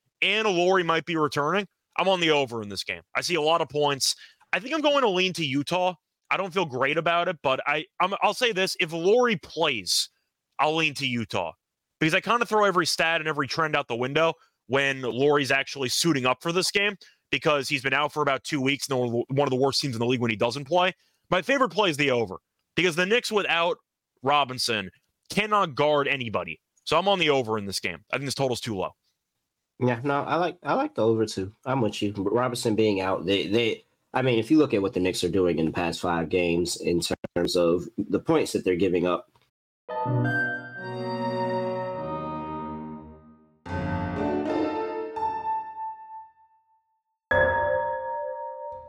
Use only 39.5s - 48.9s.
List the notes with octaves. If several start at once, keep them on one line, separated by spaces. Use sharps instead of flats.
B4 D#5 A5
B2 D4
F5 G6
B2 F#3 A#3 A#5
D#2 D#4
G1 F2
A3 D4 F#4
D#4 F4 A4
A5
C5 D5 A#5 G#6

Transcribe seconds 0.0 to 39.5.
and Lauri might be returning. I'm on the over in this game. I see a lot of points. I think I'm going to lean to Utah. I don't feel great about it, but I I'm, I'll say this: if Lauri plays, I'll lean to Utah because I kind of throw every stat and every trend out the window when Lauri's actually suiting up for this game because he's been out for about two weeks. One of the worst teams in the league when he doesn't play. My favorite play is the over because the Knicks without Robinson cannot guard anybody. So I'm on the over in this game. I think this total's too low. Yeah, no, I like I like the over too. I'm with you. Robinson being out, they they I mean, if you look at what the Knicks are doing in the past five games in terms of the points that they're giving up,